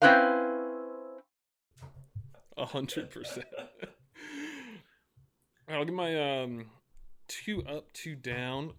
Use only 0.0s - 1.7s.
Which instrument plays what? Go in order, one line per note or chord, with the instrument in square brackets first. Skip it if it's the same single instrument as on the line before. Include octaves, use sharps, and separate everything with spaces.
[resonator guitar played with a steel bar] C4 C#4 E4 B4 C5 F5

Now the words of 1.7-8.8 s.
A hundred percent. I'll give my um two up, two down.